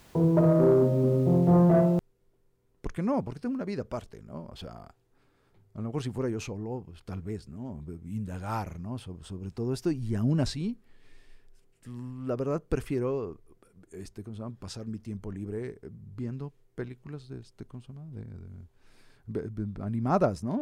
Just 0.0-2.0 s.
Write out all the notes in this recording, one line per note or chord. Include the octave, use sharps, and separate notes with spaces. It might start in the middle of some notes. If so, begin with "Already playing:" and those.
E3
E3 D#5
C3
C3
C3
F3
F3
F3 E5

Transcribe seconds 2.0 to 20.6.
porque no, porque tengo una vida aparte, ¿no? O sea, a lo mejor si fuera yo solo, pues tal vez, ¿no? Indagar, ¿no? Sobre, todo esto. Y aún así, la verdad prefiero, este, ¿cómo se llama? Pasar mi tiempo libre viendo películas de, este, ¿cómo se llama? De, animadas, ¿no?